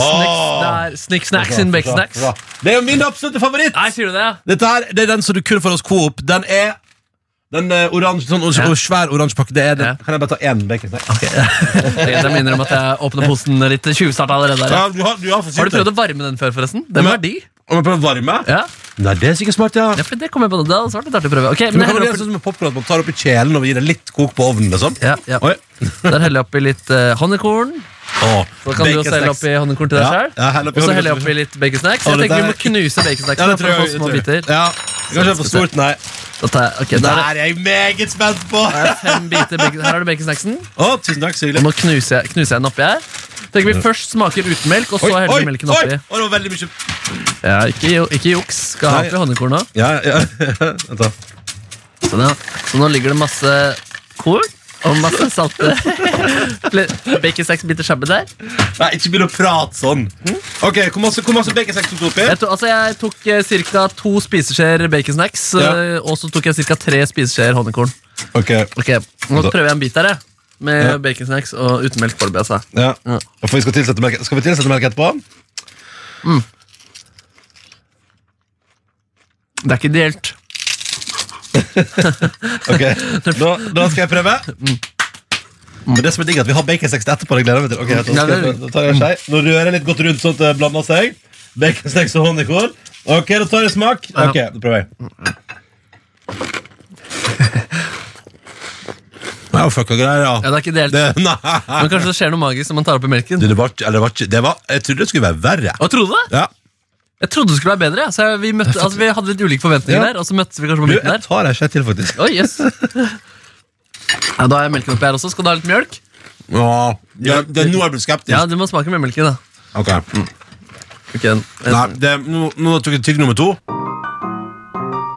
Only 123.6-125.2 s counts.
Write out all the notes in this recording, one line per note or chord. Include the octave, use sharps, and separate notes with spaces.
C3 D#3 G3 A#5 D6
D6
C6 D#6
D6 F#6
A2 F#3 C6 D#6
C3 F#3 C6 D#6
A#5 D6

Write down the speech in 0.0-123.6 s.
Snicks, det er Snick Snacks in baconsnacks. Det er jo min absolutte favoritt Nei, sier du det? Dette her, det er den som du kun får hos Coop. Den er den uh, oransje, sånn Ja. svær oransje pakke. Det er den. Ja. Kan jeg bare ta én baconsnack? Jeg minner om at jeg åpner posen litt tjuvstarta allerede. Ja, du har, du har, Har du prøvd å varme den før, forresten? Den var de. Om jeg prøver å varme? Ja. Nei, det er sikkert smart, ja. ja, for det kommer jeg på. Det er svart, det artig å prøve. Okay, Men men kan man gjøre sånn med popcorn, at man tar oppi kjelen og gir det litt kok på ovnen? liksom? ja, ja. Oi. Der heller jeg oppi litt uh, honningkorn. Åh, Så kan du også helle oppi honningkorn til deg Ja, sjøl. ja, hell Og så heller jeg oppi litt baconsnacks. Jeg tenker vi må knuse baconsnacksene. Ja, for å få små biter. Ja, Kanskje for stort, nei. Jeg, ok, Det der er jeg meget spent på! er. Her har du baconsnacksen. Å, tusen takk, så Og nå knuser jeg, knuser jeg den oppi her. Tenker vi først smaker uten melk, og så heller vi melken oppi. oi, det var veldig mye Ja, ikke, ikke juks. Skal ha oppi nå. Ja, ja. Sånn, ja. Så nå ligger det masse korn og masse salte baconsnacksbiter sammen der. Nei, ikke begynn å prate sånn. Ok, Hvor masse, hvor masse baconsnack tok du oppi? Jeg, to, altså jeg tok eh, ca. to spiseskjeer baconsnacks, Ja. eh, og så tok jeg ca. tre spiseskjeer honningkorn. Ok, Ok, Nå Da- prøver jeg en bit der, jeg. Med Ja. baconsnacks og uten melk foreløpig. Altså. ja. Ja. For vi skal, tilsette melk. skal vi tilsette melk etterpå? Det er ikke ideelt. Ok, da, da skal jeg prøve. Men det som er digg at vi har baconsex etterpå. Det gleder jeg meg til. Ok, da, skal jeg, da tar jeg en skei. Nå rører jeg litt godt rundt sånn at det blander seg. Baconsex og honningkål. Ok, da tar jeg smak. Ok, da prøver jeg. Det er jo fucka greier, ja. Ja, det er ikke delt. Det. Men kanskje det skjer noe magisk når man tar oppi melken. Det var, eller det var, det var, jeg trodde det skulle være verre. Og trodde det? Ja. Jeg trodde det skulle være bedre. Ja. Så vi, møtte, altså, vi hadde litt ulike forventninger Ja. der, og så møttes vi kanskje på Du, midten jeg der. tar deg ikke til, faktisk. Oi, yes. Ja, da har jeg melken oppi her også. Skal du ha litt mjølk? Ja, det, det, nå er jeg blitt skeptisk. Ja, du må smake med melken, da. Ok. Ok, en- en- Nei, det, nå, nå tok jeg tygg nummer to.